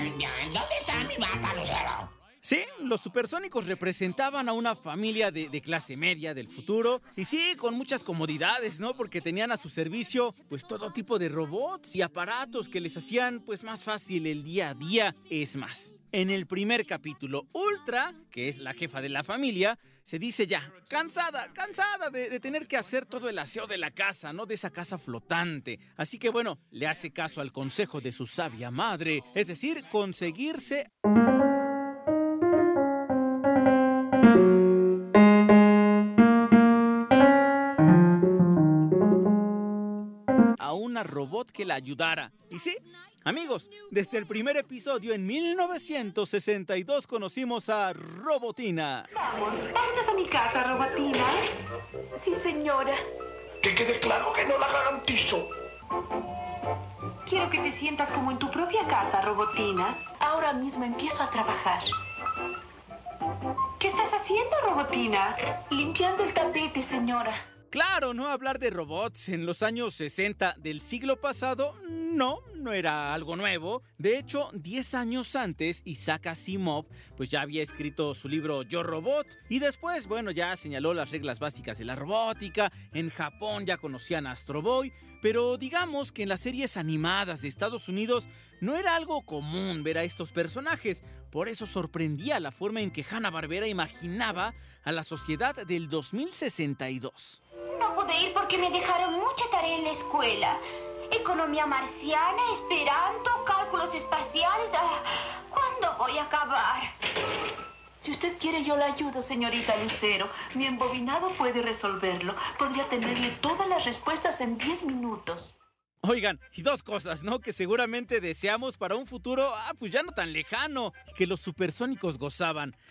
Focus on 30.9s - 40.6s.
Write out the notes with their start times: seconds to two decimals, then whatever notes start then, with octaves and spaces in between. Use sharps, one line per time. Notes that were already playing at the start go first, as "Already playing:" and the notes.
31.04 G#3
31.16 A#3
31.27 C4
31.39 C#4
32.07 D#4
32.42 F4
32.52 D#4
32.58 F4
32.76 C#4
33.10 C4
33.44 C#4
33.56 C4
33.66 C4
34.13 C4
34.23 A#3
34.35 F#3
35.15 G#3
35.49 G#3
36.18 A#3
36.52 A#3
37.11 C4
37.20 C#4
37.78 D#3
37.88 F3
38.22 F#3
38.39 F3
38.57 D#3
38.92 F#3
39.01 G#3
39.11 F#3
39.25 G#3
40.28 C4
40.38 A#3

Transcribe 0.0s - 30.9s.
¿Dónde Sí, los supersónicos representaban a una familia de, de, clase media del futuro y sí, con muchas comodidades, ¿no? Porque tenían a su servicio pues todo tipo de robots y aparatos que les hacían pues más fácil el día a día. Es más, en el primer capítulo, Ultra, que es la jefa de la familia, se dice ya, cansada, cansada de, de, tener que hacer todo el aseo de la casa, ¿no? De esa casa flotante. Así que bueno, le hace caso al consejo de su sabia madre, es decir, conseguirse